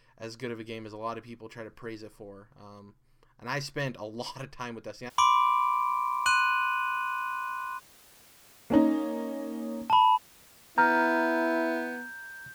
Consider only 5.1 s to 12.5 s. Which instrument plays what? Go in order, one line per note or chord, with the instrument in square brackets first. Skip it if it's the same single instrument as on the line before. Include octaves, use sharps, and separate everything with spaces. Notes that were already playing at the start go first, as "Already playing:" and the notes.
[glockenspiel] B5 C6 D6 D7
C6 F#6 D#7 F#7
[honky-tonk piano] A#3 C#4 D#4
[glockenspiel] A5 B5
[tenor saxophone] B3 [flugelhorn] E4 [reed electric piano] A#5 F6 [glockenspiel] G6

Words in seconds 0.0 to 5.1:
as good of a game as a lot of people try to praise it for. Um, and I spent a lot of time with Destiny.